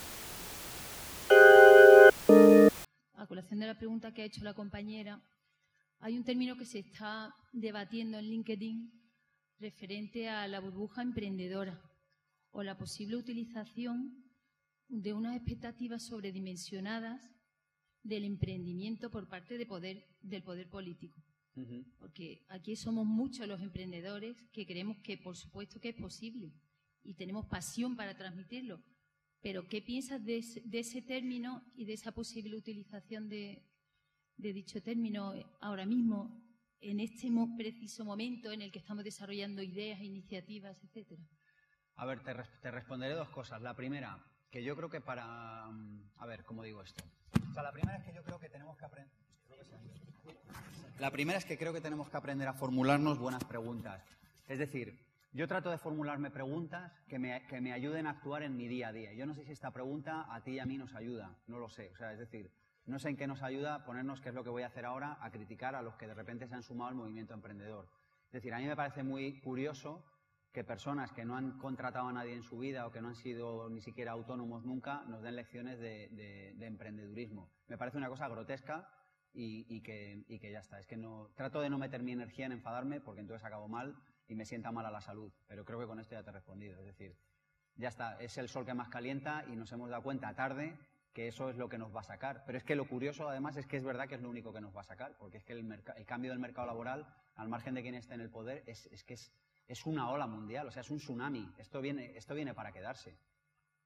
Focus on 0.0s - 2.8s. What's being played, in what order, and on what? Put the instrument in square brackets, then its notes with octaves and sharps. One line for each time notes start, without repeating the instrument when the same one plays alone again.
[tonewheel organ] G4 G#4 C5 D#5 G5 F#6
G#3 D4 A4 A#4 D#5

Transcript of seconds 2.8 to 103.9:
a colación de la pregunta que ha hecho la compañera, hay un término que se está debatiendo en LinkedIn referente a la burbuja emprendedora o la posible utilización de unas expectativas sobredimensionadas del emprendimiento por parte de poder, del poder político. Porque aquí somos muchos los emprendedores que creemos que por supuesto que es posible y tenemos pasión para transmitirlo. Pero ¿qué piensas de ese, término y de esa posible utilización de, dicho término ahora mismo, en este preciso momento en el que estamos desarrollando ideas, iniciativas, etcétera? A ver, te, te responderé dos cosas. La primera, que yo creo que para... Mm, a ver, ¿cómo digo esto? O sea, la primera es que yo creo que tenemos que aprender... La primera es que creo que tenemos que aprender a formularnos buenas preguntas. Es decir, yo trato de formularme preguntas que me, que me, ayuden a actuar en mi día a día. Yo no sé si esta pregunta a ti y a mí nos ayuda, no lo sé. O sea, es decir, no sé en qué nos ayuda ponernos, qué es lo que voy a hacer ahora, a criticar a los que de repente se han sumado al movimiento emprendedor. Es decir, a mí me parece muy curioso que personas que no han contratado a nadie en su vida o que no han sido ni siquiera autónomos nunca nos den lecciones de, emprendedurismo. Me parece una cosa grotesca y, que, ya está. Es que no trato de no meter mi energía en enfadarme porque entonces acabo mal y me sienta mal a la salud. Pero creo que con esto ya te he respondido. Es decir, ya está. Es el sol que más calienta y nos hemos dado cuenta tarde que eso es lo que nos va a sacar. Pero es que lo curioso, además, es que es verdad que es lo único que nos va a sacar, porque es que el, el cambio del mercado laboral, al margen de quien esté en el poder, es, que es, es una ola mundial, o sea, es un tsunami. Esto viene, esto viene para quedarse.